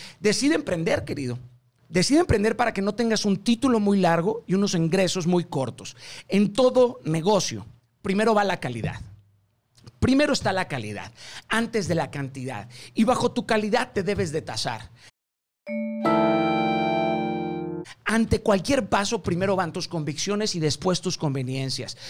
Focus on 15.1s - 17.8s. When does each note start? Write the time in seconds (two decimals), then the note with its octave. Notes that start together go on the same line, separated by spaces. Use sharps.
15.67 A3 D5
16.05 F2 D#3 F3 E4 E5 G5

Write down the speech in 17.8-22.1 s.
Ante cualquier paso, primero van tus convicciones y después tus conveniencias.